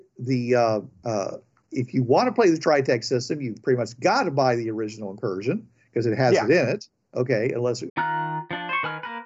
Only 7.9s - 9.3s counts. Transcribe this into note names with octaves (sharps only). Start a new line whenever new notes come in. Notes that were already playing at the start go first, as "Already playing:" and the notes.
D#3 F4 A#5 F6 F#6
F3 D4
C5 C#6
D#3 B4 G#5 F6
A#3 A#4 B4